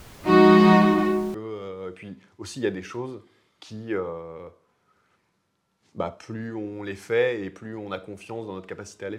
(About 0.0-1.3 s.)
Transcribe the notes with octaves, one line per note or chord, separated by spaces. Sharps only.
F3 G#3 D#4 F#4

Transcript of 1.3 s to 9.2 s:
euh, puis aussi, il y a des choses qui. euh, bah, plus on les fait et plus on a confiance dans notre capacité à les